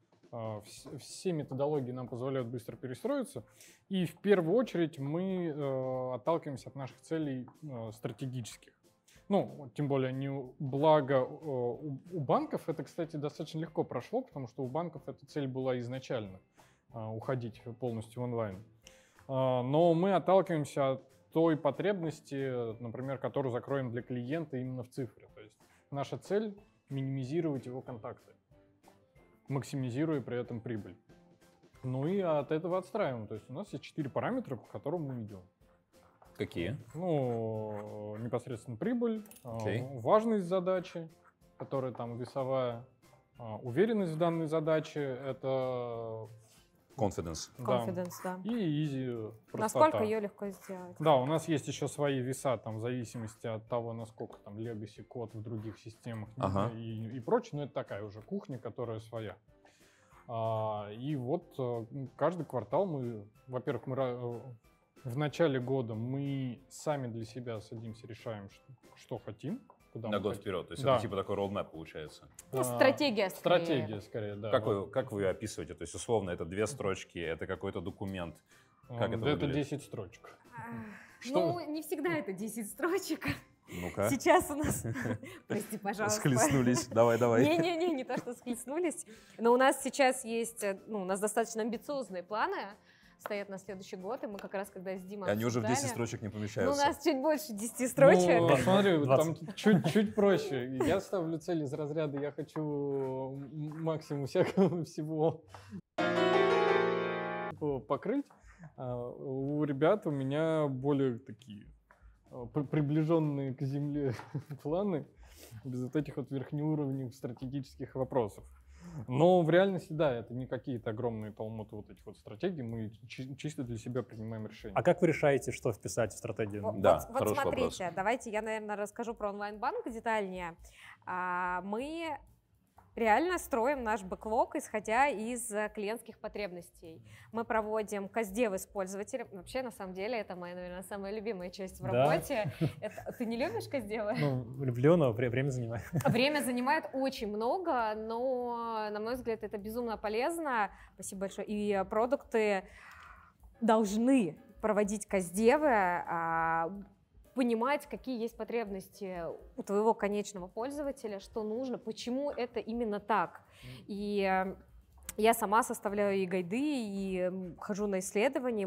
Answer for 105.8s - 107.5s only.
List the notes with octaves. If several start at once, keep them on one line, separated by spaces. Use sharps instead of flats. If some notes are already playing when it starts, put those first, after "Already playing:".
A#2 F3 D#4 F4
E4 F#4
G4 A4
G#4 A#4
A#2 F3 G4 A4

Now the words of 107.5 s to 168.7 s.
покрыть. А у ребят у меня более такие при- приближенные к земле планы, без вот этих вот верхнеуровневых стратегических вопросов. Но в реальности, да, это не какие-то огромные талмуты вот этих вот стратегий, мы чи- чисто для себя принимаем решения. А как вы решаете, что вписать в стратегию? Вот, Да, вот- вот смотрите, вопрос. давайте я, наверное, расскажу про онлайн-банк детальнее. А, Мы реально строим наш бэклог, исходя из э, клиентских потребностей. Мы проводим каздев с пользователем. Вообще, на самом деле, это моя, наверное, самая любимая часть в Да? работе. Это- Ты не любишь каздевы? Ну, люблю, но вре- время занимает. Время занимает очень много, но, на мой взгляд, это безумно полезно. Спасибо большое. И продукты должны проводить каздевы, а, понимать, какие есть потребности у твоего конечного пользователя, что нужно, почему это именно так. И э, я сама составляю и гайды, и хожу на исследования.